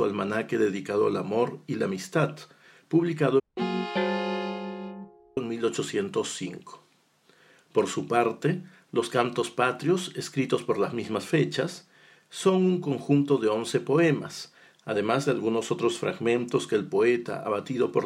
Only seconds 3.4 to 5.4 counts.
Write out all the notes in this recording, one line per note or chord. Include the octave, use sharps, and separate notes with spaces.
F#3 A#3 F4 F#4 G#4
G3 F#4 C5 C#5 A5 A6